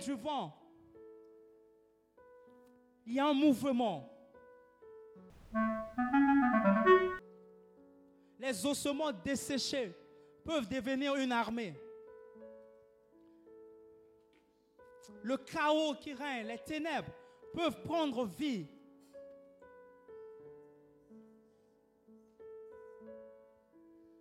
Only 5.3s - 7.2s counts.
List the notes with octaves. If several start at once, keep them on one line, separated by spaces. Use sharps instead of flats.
A3
B3
C#4
C#4
B3
A3
G3
A3
F#4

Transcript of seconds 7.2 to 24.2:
Les ossements desséchés peuvent devenir une armée. Le chaos qui règne, les ténèbres peuvent prendre vie.